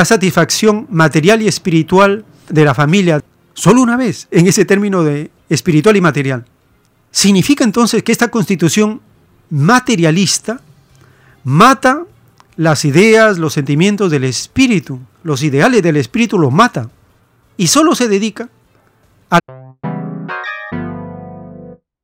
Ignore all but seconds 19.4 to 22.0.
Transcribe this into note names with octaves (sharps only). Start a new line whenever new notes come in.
C3
C#3 E3 G3 G#3 B3
F#4 A#4 C5 C#5 D#5
D5 D#5 G#5 D6 G#6 A#6
G1 F3 A3 B3